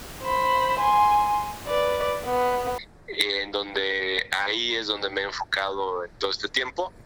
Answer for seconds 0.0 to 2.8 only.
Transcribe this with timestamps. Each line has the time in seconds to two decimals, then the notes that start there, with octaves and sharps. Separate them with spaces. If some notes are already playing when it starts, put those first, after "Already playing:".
0.22 C5 B5
0.80 G#5 C6
1.67 B4 D5
2.25 B3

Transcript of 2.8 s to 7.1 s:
en donde ahí es donde me he enfocado en todo este tiempo.